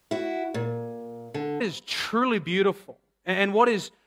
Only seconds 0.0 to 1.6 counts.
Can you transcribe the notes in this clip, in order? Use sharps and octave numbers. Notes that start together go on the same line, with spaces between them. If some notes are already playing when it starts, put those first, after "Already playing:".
E4 F#4
A#2
D3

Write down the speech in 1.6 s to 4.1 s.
is truly beautiful and what is